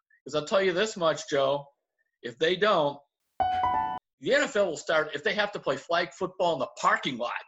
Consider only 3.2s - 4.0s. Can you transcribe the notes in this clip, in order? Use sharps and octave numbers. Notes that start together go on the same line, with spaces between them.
F#5
B5
A5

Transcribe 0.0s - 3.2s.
Because I'll tell you this much, Joe, if they don't,